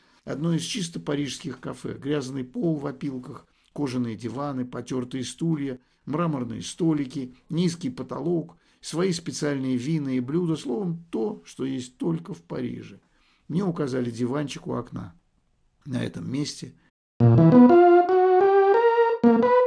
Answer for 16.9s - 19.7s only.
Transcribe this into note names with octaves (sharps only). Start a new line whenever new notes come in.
A#2
E3
B3
F4
F#4
G4
A#4
A#3
B4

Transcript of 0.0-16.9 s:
Одно из чисто парижских кафе. Грязный пол в опилках, кожаные диваны, потертые стулья, мраморные столики, низкий потолок, свои специальные вина и блюда, словом, то, что есть только в Париже. Мне указали диванчик у окна. На этом месте